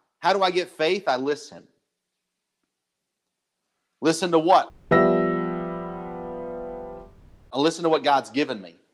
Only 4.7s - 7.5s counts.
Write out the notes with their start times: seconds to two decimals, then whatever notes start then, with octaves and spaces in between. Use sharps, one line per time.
4.91 F3 G3 B3 E5 E6 A#6